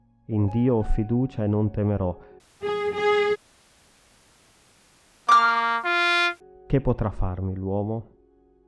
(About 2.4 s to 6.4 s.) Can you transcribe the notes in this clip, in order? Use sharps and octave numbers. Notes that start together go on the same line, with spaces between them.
G#4
G#4
A#3 D6 F6
F4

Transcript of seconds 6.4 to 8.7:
Che potrà farmi l'uomo?